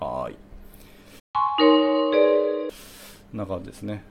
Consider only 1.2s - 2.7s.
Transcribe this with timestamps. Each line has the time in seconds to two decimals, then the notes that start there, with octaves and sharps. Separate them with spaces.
1.35 G#5 C6 C#6
1.58 D#4 A#4 C#5 C6
2.12 G#4 B4 D5